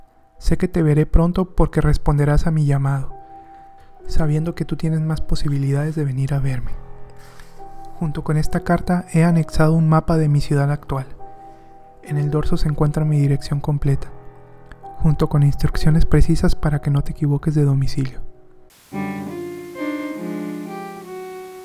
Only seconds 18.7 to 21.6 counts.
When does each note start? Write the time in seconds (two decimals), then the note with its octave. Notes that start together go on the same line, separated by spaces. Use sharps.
18.92 F#2 D3 G3
19.30 F4
19.75 D4 D#4 C5
20.14 F3 G#3 D4
20.69 G4
21.04 F#4